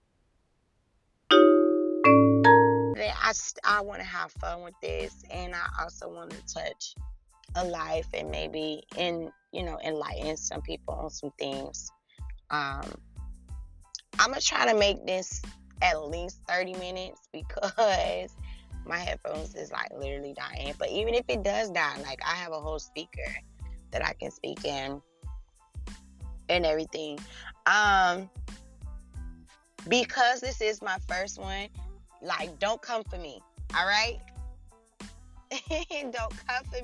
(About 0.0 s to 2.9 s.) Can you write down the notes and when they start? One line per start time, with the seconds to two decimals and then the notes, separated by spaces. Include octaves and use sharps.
1.31 D#4 F4 G4 C#5
2.04 A2 C#4 D5
2.44 A#4 A5 A#5 G#6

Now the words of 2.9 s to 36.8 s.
day, I, I want to have fun with this, and I also want to touch a life and maybe in you know enlighten some people on some things. Um, I'm gonna try to make this at least 30 minutes because my headphones is like literally dying. But even if it does die, like I have a whole speaker that I can speak in and everything. Um because this is my first one, like don't come for me. All right? don't come for